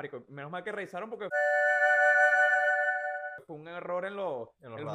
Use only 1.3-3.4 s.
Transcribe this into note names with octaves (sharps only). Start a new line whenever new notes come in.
D5 F#5 F#6